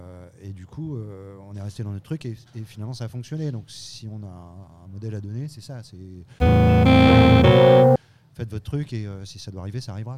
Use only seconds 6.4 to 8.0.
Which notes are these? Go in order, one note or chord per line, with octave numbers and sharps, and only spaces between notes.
E2 A2 B3
E7
C4
A#2 A3
C3 F#3 A#3 B3